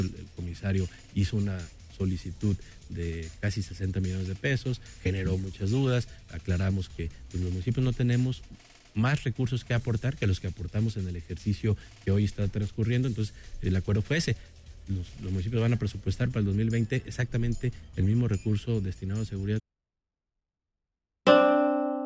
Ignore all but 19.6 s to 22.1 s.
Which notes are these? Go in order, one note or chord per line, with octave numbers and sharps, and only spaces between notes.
C4 D4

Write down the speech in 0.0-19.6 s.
El, el comisario hizo una solicitud de casi 60 millones de pesos, generó muchas dudas, aclaramos que pues, los municipios no tenemos más recursos que aportar que los que aportamos en el ejercicio que hoy está transcurriendo. Entonces, el acuerdo fue ese los, municipios van a presupuestar para el 2020 exactamente el mismo recurso destinado a seguridad